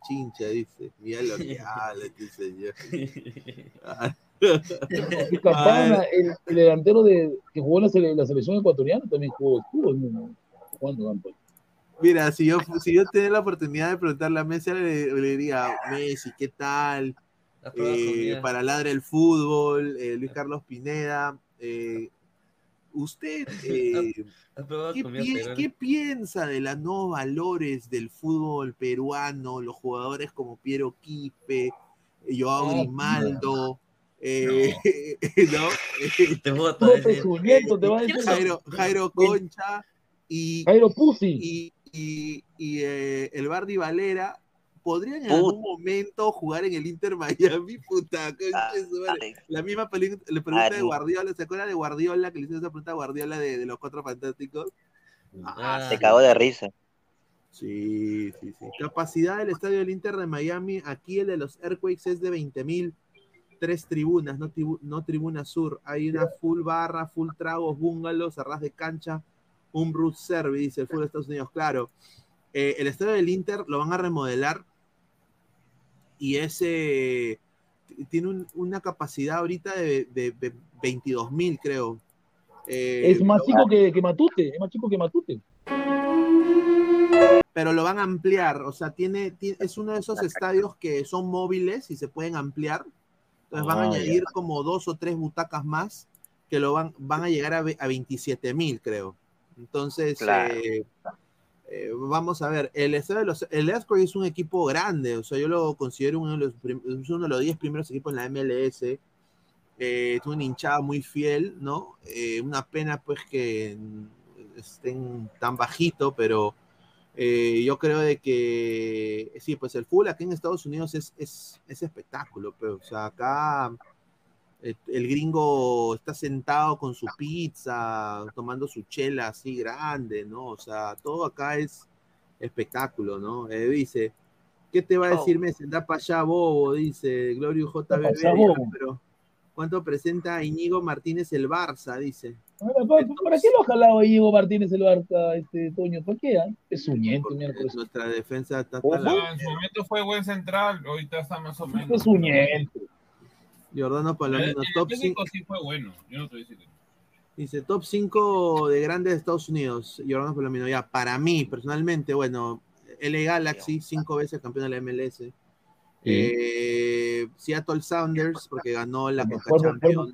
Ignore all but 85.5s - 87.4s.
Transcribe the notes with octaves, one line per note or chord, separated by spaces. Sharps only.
C#4
E4
F4
E5
C#5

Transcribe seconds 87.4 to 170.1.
pero lo van a ampliar, o sea, tiene, ti- es uno de esos estadios que son móviles y se pueden ampliar. Entonces van a Ah, añadir ya. como dos o tres butacas más que lo van, van a llegar a, ve- a 27 mil, creo. Entonces, Claro. eh, eh, vamos a ver, el de los, el Earthquake es un equipo grande, o sea, yo lo considero uno de los, uno de los 10 primeros equipos en la MLS. Eh, tiene una hinchada muy fiel, ¿no? Eh, una pena pues que estén tan bajito, pero eh, yo creo de que sí, pues el fútbol aquí en Estados Unidos es, es, es espectáculo, pero o sea, acá el gringo está sentado con su pizza, tomando su chela así grande, ¿no? O sea, todo acá es espectáculo, ¿no? Eh, dice, ¿qué te va a decir Messi? Anda para allá, bobo, dice Glorio JBB, pero ¿cuánto presenta Iñigo Martínez el Barça? Dice. ¿Para, para qué lo ha jalado ahí Diego Martínez el Barca, este Toño? ¿Para qué? ah? Es suñento, miércoles. Nuestra defensa está la- Ah, en su momento fue buen central, ahorita está más o menos. Es suñento. Jordano El, Palomino, el top técnico 5. sí fue bueno, yo no te voy. Dice, top 5 de grandes de Estados Unidos. Jordano Palomino, ya, para mí, personalmente, bueno, LA Galaxy, cinco veces campeón de la MLS. Eh, Seattle Sounders, porque ganó la fue- Champions.